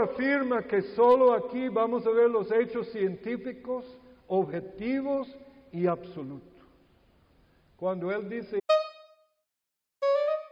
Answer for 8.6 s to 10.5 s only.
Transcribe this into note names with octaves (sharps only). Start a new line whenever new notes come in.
D#5
C#5
D5
D#5